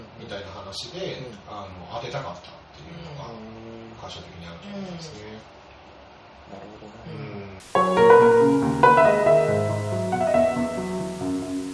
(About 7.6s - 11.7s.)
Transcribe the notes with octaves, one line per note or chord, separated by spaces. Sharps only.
F#3 C#5
A#2 A#4
B4
A#2 A#4
C#3
D#2
D#2 B4
E5
G#3 D#5
D#3 E5
G#2
G#2
F#3
B2 F#5
E5
D#5
E2 E5
E2
F#3
E3
F#2
F#2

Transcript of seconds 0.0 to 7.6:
みたいな話で、うんあの当てたかったっていうのがうん会社的にあると思いますね。なるほどうね。